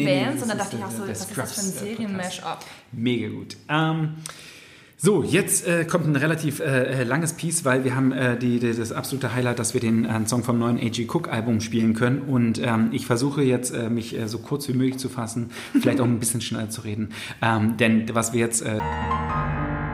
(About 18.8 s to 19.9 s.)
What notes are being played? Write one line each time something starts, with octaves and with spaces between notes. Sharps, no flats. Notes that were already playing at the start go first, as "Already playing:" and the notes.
Already playing: D#2 A#5
A#5
D#2
C6
G1 D#6
D3